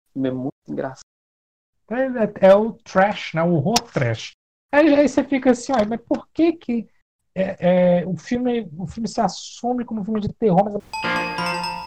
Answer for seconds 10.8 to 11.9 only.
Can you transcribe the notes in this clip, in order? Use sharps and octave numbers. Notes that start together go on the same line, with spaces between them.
A5
F3 A#3 D4
A5
F3 B5
A#5
A5
A#5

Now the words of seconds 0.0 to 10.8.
filme é muito engraçado. É, é, é, o trash, né? O horror trash. Aí, aí você fica assim, olha, mas por que que é, é, o, filme, o filme se assume como um filme de terror, mas ao